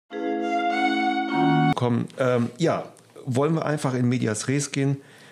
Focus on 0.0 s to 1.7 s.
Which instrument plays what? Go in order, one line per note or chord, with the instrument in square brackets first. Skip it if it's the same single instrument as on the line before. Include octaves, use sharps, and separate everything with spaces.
[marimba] A3 C#4 E4 G#4 B4 [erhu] F5
[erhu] F5
[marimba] A3 C#4 E4 [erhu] F#5
[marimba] D#3 G3 A#3 C#4 F4 [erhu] F#5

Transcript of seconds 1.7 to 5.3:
kommen. Ähm, ja, wollen wir einfach in Medias Res gehen